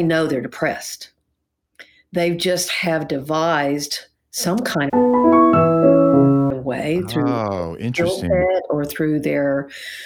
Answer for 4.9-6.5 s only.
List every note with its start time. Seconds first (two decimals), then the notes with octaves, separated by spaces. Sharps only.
4.93 B3 A5
5.14 B5
5.24 E4
5.32 C#6
5.53 E3 E6
5.82 C#4
6.13 C#3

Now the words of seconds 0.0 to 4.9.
know they're depressed. They just have devised some kind